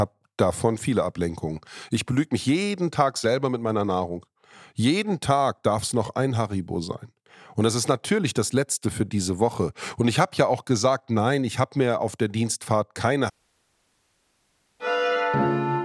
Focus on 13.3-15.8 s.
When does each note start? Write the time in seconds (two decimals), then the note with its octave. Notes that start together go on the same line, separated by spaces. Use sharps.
14.81 D4 A4 B4 F5
15.34 C#3 A3 F4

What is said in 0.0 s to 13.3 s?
habe davon viele Ablenkungen. Ich belüge mich jeden Tag selber mit meiner Nahrung. Jeden Tag darf es noch ein Haribo sein. Und das ist natürlich das Letzte für diese Woche. Und ich habe ja auch gesagt, nein, ich habe mir auf der Dienstfahrt keine